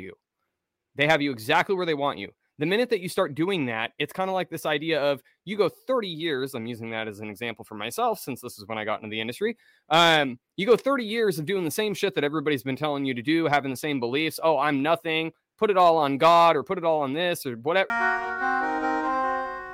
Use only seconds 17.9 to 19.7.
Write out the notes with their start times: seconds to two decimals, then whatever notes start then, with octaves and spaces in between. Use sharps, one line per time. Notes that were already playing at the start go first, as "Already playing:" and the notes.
Already playing: A#3 A#4
18.00 F#4
18.21 F#4
18.40 C4 C5
18.61 D#4 A#4
18.82 C4 A#4
19.03 C4 C5
19.23 F#4
19.44 F#4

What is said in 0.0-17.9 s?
you. They have you exactly where they want you. The minute that you start doing that, it's kind of like this idea of you go 30 years. I'm using that as an example for myself since this is when I got into the industry. Um, you go 30 years of doing the same shit that everybody's been telling you to do, having the same beliefs. Oh, I'm nothing. Put it all on God or put it all on this or whatever.